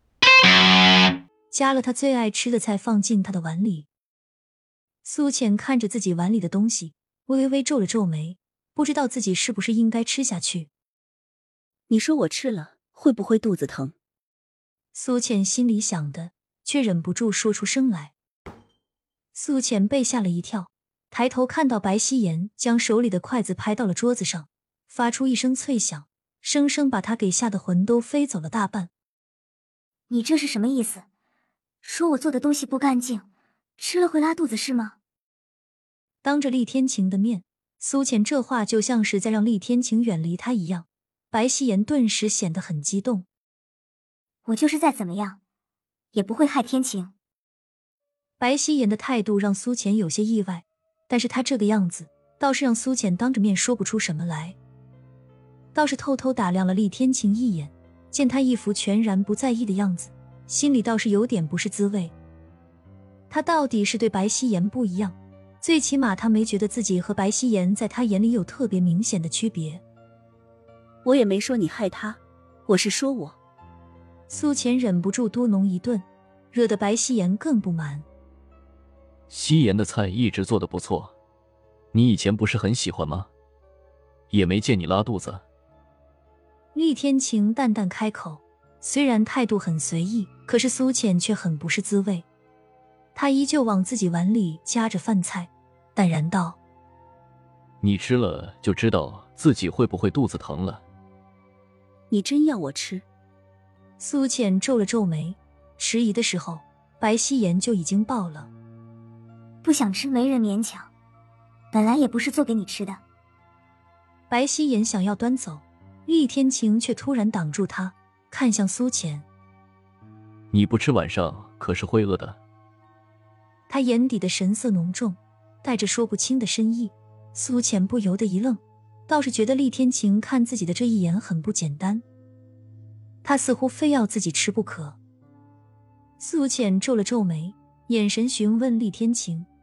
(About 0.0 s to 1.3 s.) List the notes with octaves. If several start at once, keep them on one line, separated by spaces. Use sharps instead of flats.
B4 C5
F#2